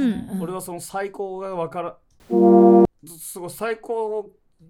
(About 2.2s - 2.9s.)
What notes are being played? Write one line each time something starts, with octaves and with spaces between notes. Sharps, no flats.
G3 A#3 F4